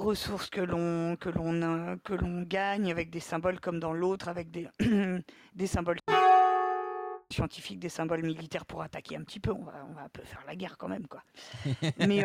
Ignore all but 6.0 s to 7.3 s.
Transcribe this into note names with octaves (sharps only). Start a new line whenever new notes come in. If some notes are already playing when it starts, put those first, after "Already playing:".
F#4 G#4 A4